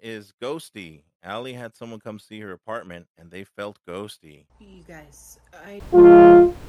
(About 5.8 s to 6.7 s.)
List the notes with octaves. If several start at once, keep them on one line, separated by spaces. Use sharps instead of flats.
F3 G#3 F4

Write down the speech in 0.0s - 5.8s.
is Ghostie. Allie had someone come see her apartment and they felt ghosty. You guys, I